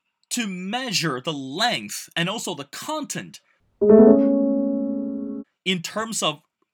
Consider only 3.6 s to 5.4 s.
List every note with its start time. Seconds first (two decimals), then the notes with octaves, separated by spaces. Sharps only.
3.81 G#3
3.89 A3
3.98 B3
4.06 C#4